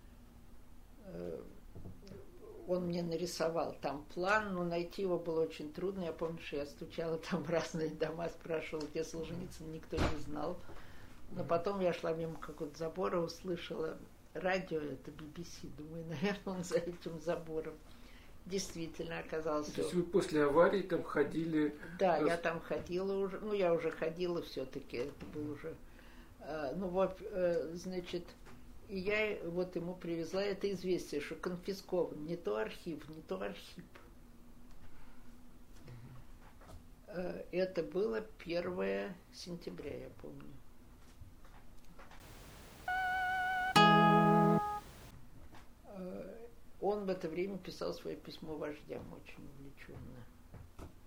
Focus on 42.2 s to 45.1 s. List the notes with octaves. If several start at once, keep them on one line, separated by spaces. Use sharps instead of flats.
F#5
E3 G#3 G#4